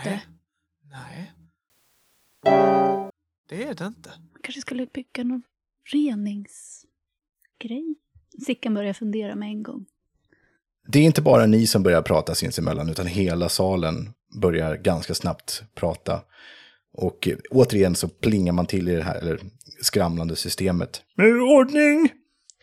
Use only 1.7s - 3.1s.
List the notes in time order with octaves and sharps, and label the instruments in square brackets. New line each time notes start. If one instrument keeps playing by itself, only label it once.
[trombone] C#3 [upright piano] G3 [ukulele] E5 [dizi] G5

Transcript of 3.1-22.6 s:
det är det inte. Man kanske skulle bygga någon reningsgrej. Sickan börjar fundera med en gång. Det är inte bara ni som börjar prata sinsemellan, utan hela salen börjar ganska snabbt prata. Och återigen så plingar man till i det här eller, skramlande systemet. Med ordning!